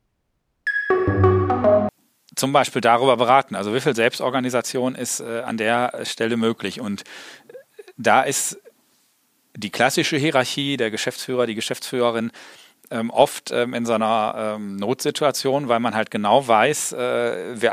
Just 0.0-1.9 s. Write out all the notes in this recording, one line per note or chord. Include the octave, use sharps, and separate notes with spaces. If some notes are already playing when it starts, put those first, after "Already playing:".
G#6
F#4
G2
F#4
B3
G#3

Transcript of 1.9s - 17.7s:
zum Beispiel darüber beraten. Also wie viel Selbstorganisation ist äh, an der Stelle möglich? Und da ist die klassische Hierarchie, der Geschäftsführer, die Geschäftsführerin, ähm, oft ähm, in so einer ähm, Notsituation, weil man halt genau weiß, äh, wir